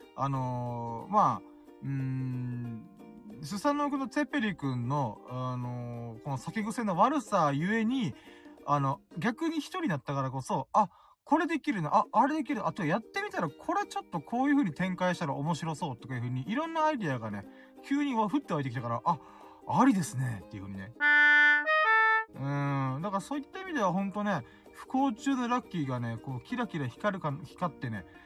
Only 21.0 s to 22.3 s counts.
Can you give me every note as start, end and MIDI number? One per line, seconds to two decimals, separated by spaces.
21.01 21.59 62
21.66 21.81 75
21.85 22.17 69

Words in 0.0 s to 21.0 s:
あのー、まあ、うーん、スサノオ君とツェペリ君の、あのー、この酒癖の悪さゆえに、あの、逆に一人だったからこそ、あ、これできるな、あ、あれできる、あとやってみたら、これちょっとこういう風に展開したら面白そうとかいう風に、いろんなアイディアがね、急にわ降って湧いてきたから、あ、ありですね、っていう風にね。